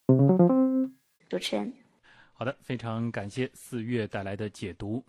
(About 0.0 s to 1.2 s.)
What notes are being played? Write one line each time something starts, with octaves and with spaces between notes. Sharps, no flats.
C3
C#3
F#3
F3
C4